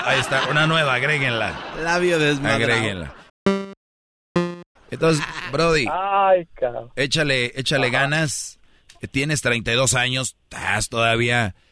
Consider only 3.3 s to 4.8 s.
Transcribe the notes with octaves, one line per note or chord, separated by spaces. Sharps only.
G3
F3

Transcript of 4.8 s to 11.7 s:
Entonces, Brody, Ay, cabrón. échale, échale ganas. Tienes 32 años, estás todavía